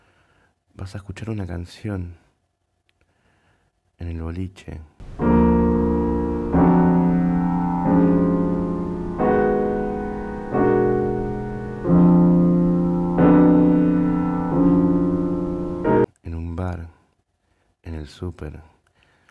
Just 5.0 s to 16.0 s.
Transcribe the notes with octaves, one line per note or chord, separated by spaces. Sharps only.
D2 D3 F3 A#3 D4
F2 D3 F#3 D4 F#4
F#2 F3 G#3 D4 F4
D#3 G#3 B3 D#4 F#4
B2 G#3 D4 F#4 A#4
F2 D3 F3
F2 D3 F#3 B3 D4
F#2 D3 F3
B2 G#3 D#4 A#4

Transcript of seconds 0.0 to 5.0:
vas a escuchar una canción en el boliche,